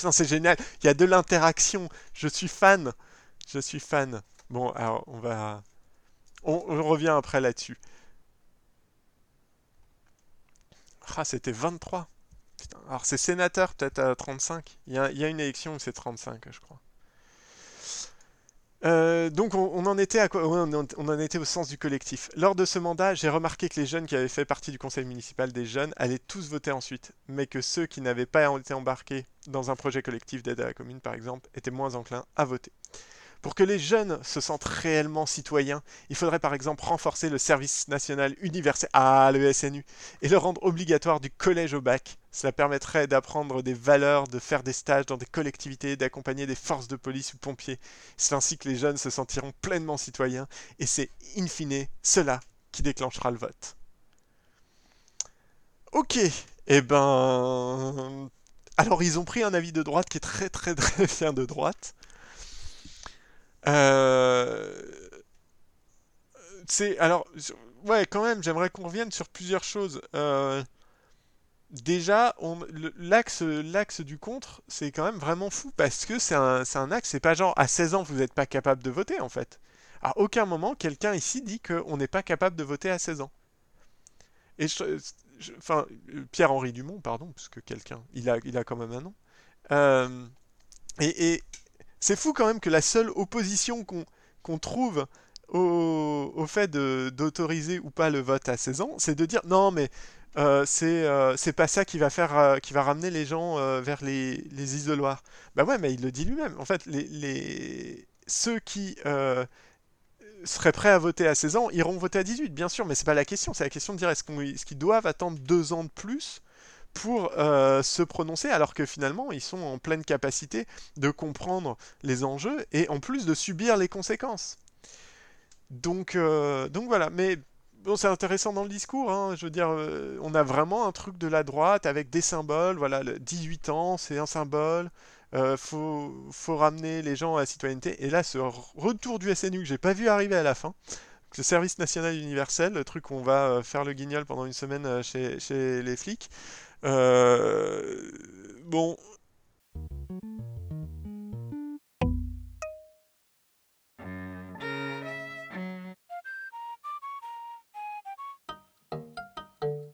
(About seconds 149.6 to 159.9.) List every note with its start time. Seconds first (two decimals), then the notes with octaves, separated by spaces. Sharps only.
149.75 D#2
149.91 C#2
150.10 F#3
150.23 A3
150.39 A#2
150.56 F2
150.71 D#3
150.83 D#2
151.05 G#3
151.33 A#2
151.52 D4
152.01 G#1 E2 B3
152.62 D#5
153.99 F#2
154.59 C#3 A#4
155.05 E5
155.50 F#3
156.10 F5
156.25 G6
156.52 A#5
156.84 D6
157.02 C#6
157.22 A#5
157.75 G#5
158.05 G5
158.18 C#6
158.49 D#4
158.92 D#2
159.17 F5
159.37 D#4
159.62 D3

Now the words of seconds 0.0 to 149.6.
Putain, c'est génial. Il y a de l'interaction. Je suis fan. Je suis fan. Bon, alors, on va... on revient après là-dessus. Ah, c'était 23. Alors c'est sénateur peut-être à 35. Il y, a, une élection où c'est 35, je crois. Donc on, en était au sens du collectif. Lors de ce mandat, j'ai remarqué que les jeunes qui avaient fait partie du conseil municipal des jeunes allaient tous voter ensuite, mais que ceux qui n'avaient pas été embarqués dans un projet collectif d'aide à la commune, par exemple, étaient moins enclins à voter. Pour que les jeunes se sentent réellement citoyens, il faudrait par exemple renforcer le service national universel, ah le SNU, et le rendre obligatoire du collège au bac. Cela permettrait d'apprendre des valeurs, de faire des stages dans des collectivités, d'accompagner des forces de police ou pompiers. C'est ainsi que les jeunes se sentiront pleinement citoyens, et c'est in fine cela qui déclenchera le vote. Ok, eh ben... Alors ils ont pris un avis de droite qui est très très très bien de droite. Euh, c'est alors ouais quand même j'aimerais qu'on revienne sur plusieurs choses. Euh, déjà l'axe l'axe du contre c'est quand même vraiment fou parce que c'est un, un axe c'est pas genre à 16 ans vous n'êtes pas capable de voter en fait. À aucun moment quelqu'un ici dit qu'on n'est pas capable de voter à 16 ans. Et enfin Pierre-Henri Dumont pardon parce que quelqu'un il a il a quand même un nom. Euh, et, c'est fou quand même que la seule opposition qu'on trouve au, fait d'autoriser ou pas le vote à 16 ans, c'est de dire non mais euh, euh, c'est pas ça qui va faire euh, ramener les gens vers les, isoloirs. Bah ouais mais il le dit lui-même. En fait ceux qui seraient prêts à voter à 16 ans iront voter à 18 bien sûr mais c'est pas la question. C'est la question de dire est-ce qu'ils doivent attendre deux ans de plus pour euh, se prononcer alors que finalement ils sont en pleine capacité de comprendre les enjeux et en plus de subir les conséquences. Donc, euh, donc voilà, mais bon, c'est intéressant dans le discours, hein. je veux dire, euh, on a vraiment un truc de la droite avec des symboles, voilà, 18 ans c'est un symbole, faut, faut ramener les gens à la citoyenneté, et là ce retour du SNU que j'ai pas vu arriver à la fin, le service national universel, le truc où on va faire le guignol pendant une semaine chez, chez les flics. Bon,